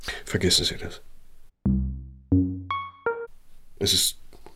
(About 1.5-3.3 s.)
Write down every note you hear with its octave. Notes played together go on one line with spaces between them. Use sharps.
C2
F#2
C#6
A#4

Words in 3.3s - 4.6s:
Es ist,